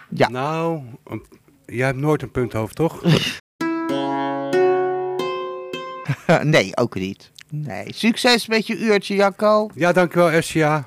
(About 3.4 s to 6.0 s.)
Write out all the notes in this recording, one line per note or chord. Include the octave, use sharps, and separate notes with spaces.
E4
C#3
F#4
C5
C5